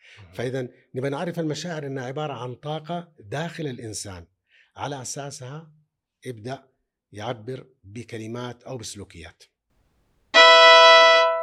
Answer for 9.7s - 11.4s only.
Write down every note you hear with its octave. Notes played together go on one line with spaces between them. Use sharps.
B4 E5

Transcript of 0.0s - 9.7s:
فاذا نبغى نعرف المشاعر إنها عبارة عن طاقة داخل الإنسان. على أساسها ابدأ يعبر بكلمات أو بسلوكيات.